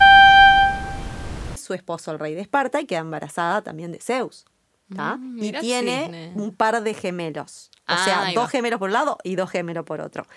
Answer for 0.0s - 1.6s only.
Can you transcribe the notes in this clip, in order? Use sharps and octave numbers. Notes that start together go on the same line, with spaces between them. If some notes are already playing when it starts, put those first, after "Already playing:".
Already playing: G5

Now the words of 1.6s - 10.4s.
su esposo, el rey de Esparta, y queda embarazada también de Zeus. Mm, y tiene cisne. un par de gemelos. O Ah, sea, ahí dos va. gemelos por un lado y dos gemelos por otro.